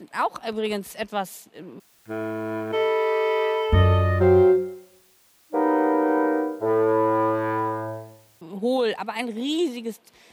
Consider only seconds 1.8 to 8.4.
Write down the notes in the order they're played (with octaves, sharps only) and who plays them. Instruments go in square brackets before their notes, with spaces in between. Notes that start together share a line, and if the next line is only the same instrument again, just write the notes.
[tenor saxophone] A2
[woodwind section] G4 D#5 B5 [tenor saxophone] A4
[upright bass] F#2 [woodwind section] F4 D5 D#5
[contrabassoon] F#3 [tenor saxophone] G4 [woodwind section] C5 F5
[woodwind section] F#3 G3 A#3 B3 D#4
A2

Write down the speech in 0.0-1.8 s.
auch übrigens etwas äh,